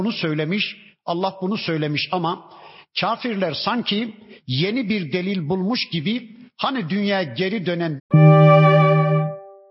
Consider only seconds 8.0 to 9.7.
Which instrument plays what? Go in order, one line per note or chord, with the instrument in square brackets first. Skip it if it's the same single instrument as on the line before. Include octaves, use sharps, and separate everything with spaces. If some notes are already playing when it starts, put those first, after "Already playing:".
[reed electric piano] D#3 [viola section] G4 D5